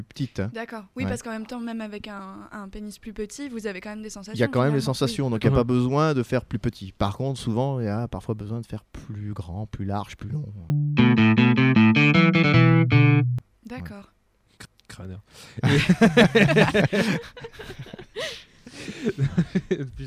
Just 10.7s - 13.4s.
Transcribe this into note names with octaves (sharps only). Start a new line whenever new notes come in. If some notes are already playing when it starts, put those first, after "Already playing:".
Already playing: D3
B2 A3
A2
B2 A3
C3
A2 A3
D3
E3 F#3
E3
D3
B2 E3
B2 D3